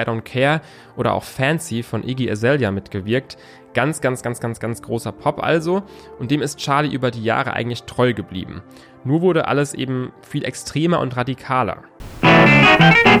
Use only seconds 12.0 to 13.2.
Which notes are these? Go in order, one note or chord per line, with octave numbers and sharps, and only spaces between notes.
B1 E3 F#3 A3
C#2 D4
D#4 F#4 G#4
E3 F#5 G5
A4 A#4
A#2 G3 B3 D4 G4 G#4